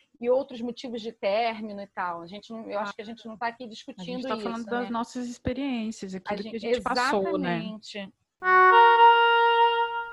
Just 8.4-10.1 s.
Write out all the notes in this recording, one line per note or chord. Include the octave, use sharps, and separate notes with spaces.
F#4
A#4
A#4